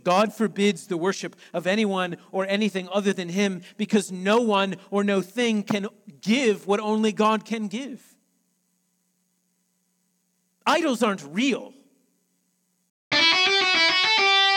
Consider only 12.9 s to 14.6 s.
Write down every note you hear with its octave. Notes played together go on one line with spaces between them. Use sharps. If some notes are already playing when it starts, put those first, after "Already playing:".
D4
E4
F#4
G4
F#4
E4
F#4
A4
G4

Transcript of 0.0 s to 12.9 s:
God forbids the worship of anyone or anything other than him because no one or no thing can give what only God can give. Idols aren't real.